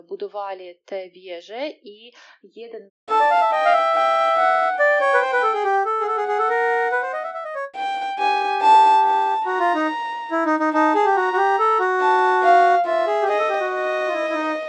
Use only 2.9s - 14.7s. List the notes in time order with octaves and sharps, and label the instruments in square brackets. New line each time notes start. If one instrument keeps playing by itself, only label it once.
[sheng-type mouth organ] A4 [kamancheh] A5
[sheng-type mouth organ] D5
F5
E5
[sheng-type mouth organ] D#5 [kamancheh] G5
[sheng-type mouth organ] F5
E5
[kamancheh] G5
F#5
[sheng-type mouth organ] D5 [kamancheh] G5
[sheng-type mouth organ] C#5
B4
C5
B4
A4
G#4
G4
A4
G#4
[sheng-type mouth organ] A4 [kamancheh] F#5
[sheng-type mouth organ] G#4
G#4
A4
A#4
B4
C5
D#5
E5
E5
D#5
C#5
[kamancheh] G5
[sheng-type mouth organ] G4 [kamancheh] G#5
[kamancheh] A5
A5
[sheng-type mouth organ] F#4 [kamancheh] A#5
[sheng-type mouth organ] F4
D#4
E4
D#4
D#4
[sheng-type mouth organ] D#4 [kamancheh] A5
[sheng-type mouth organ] G#4
G4
[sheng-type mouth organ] F#4 [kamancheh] A#5
[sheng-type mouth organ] F#4
G4
A4
F#4
[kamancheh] A5
F5
[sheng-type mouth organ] F4 [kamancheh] E5
[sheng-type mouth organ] G#4
G4
[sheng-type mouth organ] G#4 [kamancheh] D#5
[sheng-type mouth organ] A4
G4
F#4
[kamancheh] D#5
[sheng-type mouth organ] F4
E4
E4
D#4